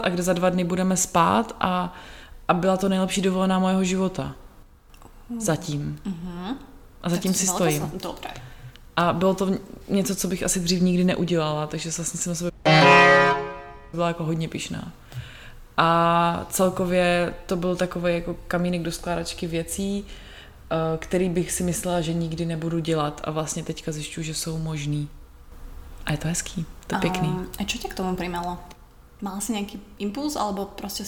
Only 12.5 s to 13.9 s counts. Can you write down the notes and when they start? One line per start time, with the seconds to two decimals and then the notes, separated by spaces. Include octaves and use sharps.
12.66 D#3 F#3
12.81 C#3 F3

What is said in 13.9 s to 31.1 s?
byla jako hodně pišná. A celkově to byl takový jako kamínek do skládačky věcí, eh, který bych si myslela, že nikdy nebudu dělat a vlastně teďka zjišťuju, že jsou možný. A je to hezký, to je pěkný. Um, a čo ťa k tomu primalo? Mala si nejaký impuls, alebo proste